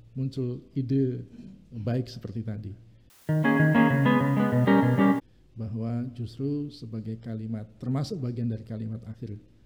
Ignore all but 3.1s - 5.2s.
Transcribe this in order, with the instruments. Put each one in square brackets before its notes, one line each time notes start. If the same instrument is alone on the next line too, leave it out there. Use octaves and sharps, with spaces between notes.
[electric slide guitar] D#3
A#3 C#4 G#4
D#3
A#3 C#4 G#4
C#3
G#3 B3
C#3
G#3 B3
B2
G3 C#4 G4 A#4
B2
G3 C#4 G4 A#4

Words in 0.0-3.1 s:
muncul ide baik seperti tadi